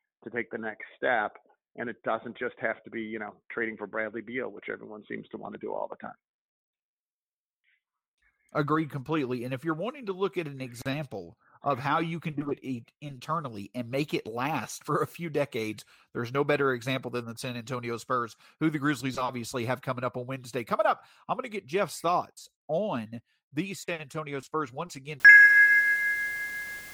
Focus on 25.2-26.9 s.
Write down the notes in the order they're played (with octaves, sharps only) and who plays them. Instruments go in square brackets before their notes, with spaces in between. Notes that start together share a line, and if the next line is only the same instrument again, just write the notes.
[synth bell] G#6 C7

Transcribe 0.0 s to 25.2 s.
to take the next step, and it doesn't just have to be, you know, trading for Bradley Beal, which everyone seems to want to do all the time. Agreed completely. And if you're wanting to look at an example of how you can do it internally and make it last for a few decades, there's no better example than the San Antonio Spurs, who the Grizzlies obviously have coming up on Wednesday. Coming up, I'm going to get Geoff's thoughts on the San Antonio Spurs once again